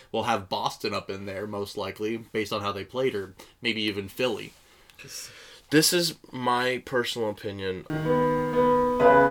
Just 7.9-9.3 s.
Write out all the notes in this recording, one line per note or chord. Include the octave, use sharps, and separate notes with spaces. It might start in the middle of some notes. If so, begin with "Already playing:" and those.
Already playing: D#3
B3
B3
C#3 B4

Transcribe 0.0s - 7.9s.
We'll have Boston up in there most likely, based on how they played, or maybe even Philly. This is my personal opinion